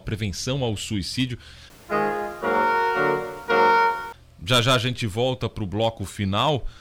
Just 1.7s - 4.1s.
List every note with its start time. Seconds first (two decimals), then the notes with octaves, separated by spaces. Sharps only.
1.89 G#2 D#3 G#3 F4 G#4
2.42 G#2 F#3 A#3 F#4 A#4
2.95 D3 F#3 A#3
3.48 G#2 F#3 A#3 F#4 A#4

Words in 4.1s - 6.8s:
Já já a gente volta para o bloco final.